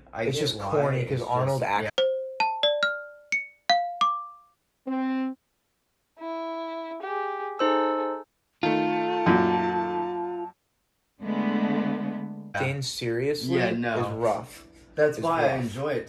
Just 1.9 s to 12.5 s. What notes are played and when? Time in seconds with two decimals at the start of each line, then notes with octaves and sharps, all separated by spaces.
1.98 C5
2.40 A5
2.63 D5
2.83 F6
3.32 C#7
3.70 F5
4.01 D6
4.87 C4
6.19 E4
7.02 G4 G#4
7.59 D#4 G#4 A4 C5 E6
8.63 D#3 A3 F4 A5
9.26 F#2 A#2
11.22 D3 G#3 A3 B3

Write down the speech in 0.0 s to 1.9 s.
I it's get just why. corny because Arnold just- yeah.